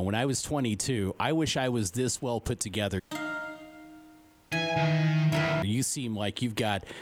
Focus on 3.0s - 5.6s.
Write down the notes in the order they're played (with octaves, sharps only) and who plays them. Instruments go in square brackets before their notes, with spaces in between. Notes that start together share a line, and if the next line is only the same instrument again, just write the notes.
[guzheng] D#4 F5
[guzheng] E3 [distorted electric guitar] G#5
[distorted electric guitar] D#3
[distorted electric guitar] D2 D#3 [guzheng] E4 A#4 B4